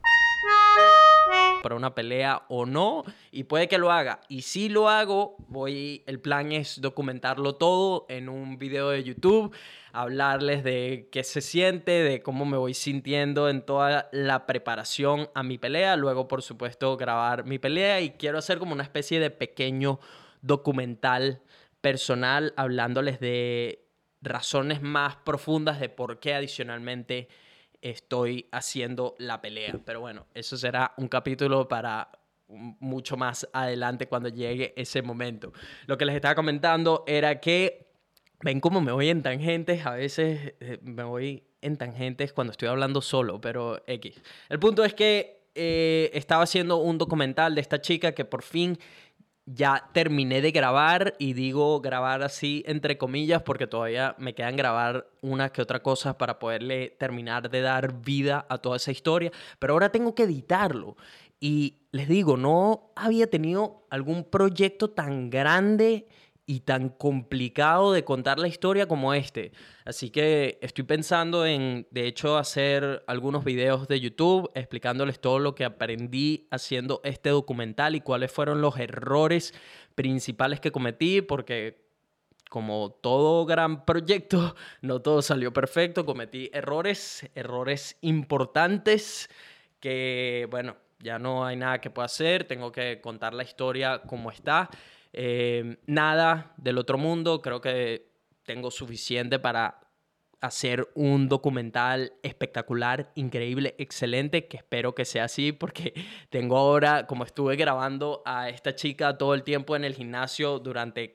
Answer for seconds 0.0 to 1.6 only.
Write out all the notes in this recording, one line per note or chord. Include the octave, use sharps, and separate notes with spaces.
A#5
G#4
D#5
F#4